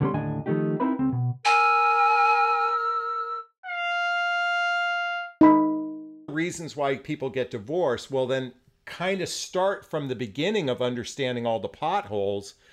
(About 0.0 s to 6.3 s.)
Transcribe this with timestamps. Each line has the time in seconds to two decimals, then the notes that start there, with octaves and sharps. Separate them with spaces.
0.01 D2 D3 G3 B3 C#4 C6
0.13 D#2 A2 D3 D4 D#5 G#5
0.46 D#3 F3 A3 D#4 G4
0.80 C4 D#4 E4 A#4 B4 B5
0.99 C#2 C4
1.12 B2
1.45 A#4 G#5 E6 F6
3.66 F5
5.41 D#4 B5